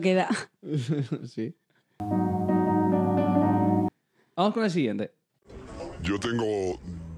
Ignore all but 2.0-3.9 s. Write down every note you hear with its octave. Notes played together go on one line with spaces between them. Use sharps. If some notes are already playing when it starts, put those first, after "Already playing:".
Already playing: G#2
F#3 D#4
G#2
F#3 D#4
G#2 D#4
F#3
D4
G#2
D4
F#3
D4
G#2 D#4
F#3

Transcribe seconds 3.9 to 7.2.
Vamos con el siguiente. Yo tengo